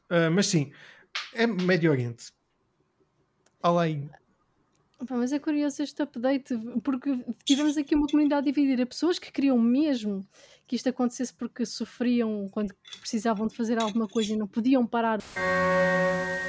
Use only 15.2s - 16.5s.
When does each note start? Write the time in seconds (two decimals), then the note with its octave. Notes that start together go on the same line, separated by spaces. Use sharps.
15.36 F2 F#3 C#5 G6 A#6 C7